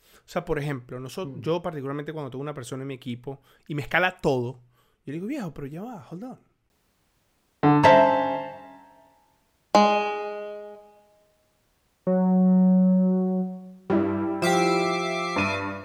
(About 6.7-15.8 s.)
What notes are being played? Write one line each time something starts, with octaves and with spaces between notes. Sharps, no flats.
D3
C#4 C5 E5 A5 A#5
G#3
F#3
G2 G3 E4
F3 G4 E5 D6 C7
G2 D#7